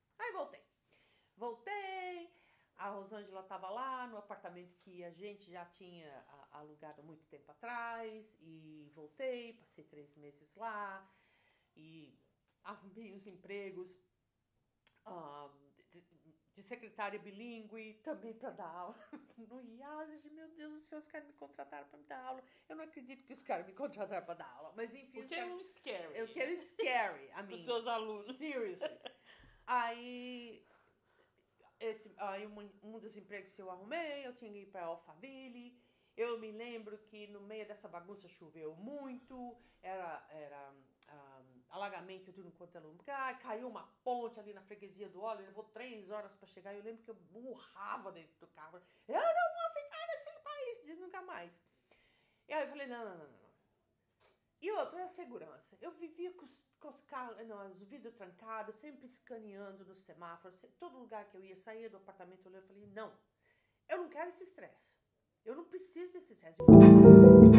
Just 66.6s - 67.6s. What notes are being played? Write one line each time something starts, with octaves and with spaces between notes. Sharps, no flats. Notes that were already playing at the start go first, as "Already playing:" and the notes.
Already playing: B4
A2 E3 G3
A2 E3 G3 A#4
B4
A2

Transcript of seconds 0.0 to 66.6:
Aí voltei. Voltei, a Rosângela estava lá no apartamento que a gente já tinha alugado muito tempo atrás e voltei, passei três meses lá e arrumei os empregos de, de secretária bilíngue, também para dar aula no IASES. Meu Deus do céu, os caras me contrataram para me dar aula. Eu não acredito que os caras me contrataram para dar aula, mas enfim, os é caras- um scary. eu quero scary, a Os mim. seus alunos. Seriously. Aí, esse, aí um, um dos empregos que eu arrumei, eu tinha que ir para Alphaville. Eu me lembro que no meio dessa bagunça choveu muito, era, era ah, alagamento em tudo quanto é lugar, caiu uma ponte ali na freguesia do óleo, levou três horas para chegar. Eu lembro que eu burrava dentro do carro. Eu não vou ficar nesse país de nunca mais. E aí eu falei, não, não, não, não. E outra, a segurança. Eu vivia com os, com os carros, não, os vidros trancados, sempre escaneando nos semáforos. se- Todo lugar que eu ia, saía do apartamento, eu falei, não, eu não quero esse estresse. Eu não preciso desse estresse.